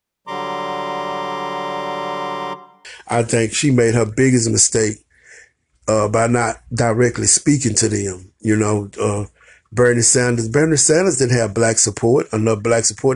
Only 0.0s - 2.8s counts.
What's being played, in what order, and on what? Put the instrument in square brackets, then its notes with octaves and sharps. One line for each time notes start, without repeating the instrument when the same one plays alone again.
[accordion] D3 F#3 G3 A#5 C6 D6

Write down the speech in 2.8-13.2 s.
I think she made her biggest mistake uh, by not directly speaking to them. You know, uh, Bernie Sanders, Bernie Sanders didn't have black support, enough black support.